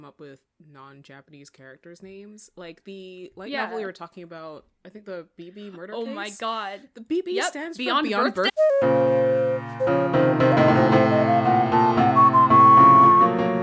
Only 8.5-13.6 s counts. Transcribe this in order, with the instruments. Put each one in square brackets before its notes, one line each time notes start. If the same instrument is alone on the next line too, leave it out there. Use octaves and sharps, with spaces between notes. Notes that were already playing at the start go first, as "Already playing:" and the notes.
[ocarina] D#5
C#5
[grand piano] A#2 C#3 [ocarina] C5
[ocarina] C5
[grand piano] C#3 F3 [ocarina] C#5
[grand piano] C3 D#3 [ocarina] C5
[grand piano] C3 D#3 [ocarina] C5
[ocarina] F5
[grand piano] A2 C3 [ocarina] D#5
[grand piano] A2
[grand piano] A#2 [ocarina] C5
[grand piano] A2 C3 [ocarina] C5
[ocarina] D#5
F5
[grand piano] A#2 [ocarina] F#5
[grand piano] A#2 [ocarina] A5
[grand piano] A2 C3 [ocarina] F#5
[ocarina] C#6
C6
[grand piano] A2 C3 [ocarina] C#6
[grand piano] C#3 F3
F3 A3
F#3 A#3
F#3 A#3